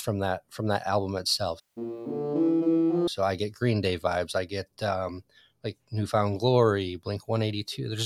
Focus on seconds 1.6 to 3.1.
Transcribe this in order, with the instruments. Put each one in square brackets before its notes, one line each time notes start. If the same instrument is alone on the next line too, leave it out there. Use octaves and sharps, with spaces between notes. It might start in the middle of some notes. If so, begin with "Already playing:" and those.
[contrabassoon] A#2
D3
E3
E3
F3